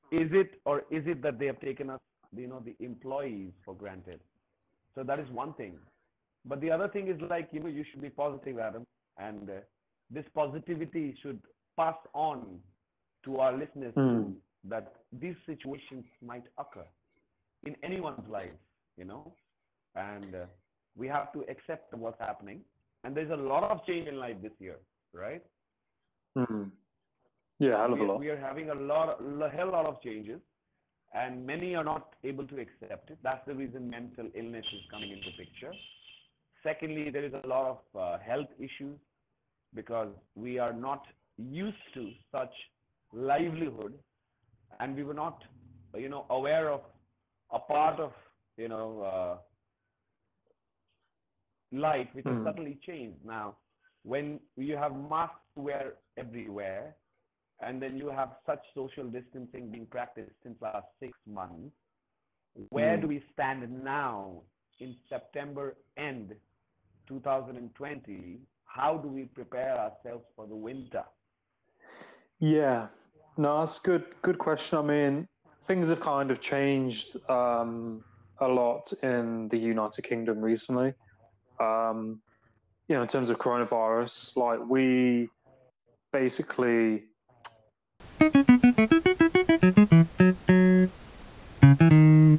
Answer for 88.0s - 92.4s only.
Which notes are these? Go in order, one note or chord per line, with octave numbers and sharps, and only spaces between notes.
D#4
C#4
B3
B3
A3
E4
F#4
E4
F#4
E4
F#3
G#3
E3
F#3
F#3
C#3
E3
D#3